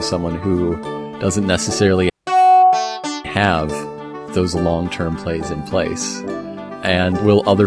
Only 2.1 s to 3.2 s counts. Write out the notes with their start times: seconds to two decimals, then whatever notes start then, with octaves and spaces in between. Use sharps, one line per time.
2.27 F#4
2.73 A3
3.04 D4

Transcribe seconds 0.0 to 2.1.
someone who doesn't necessarily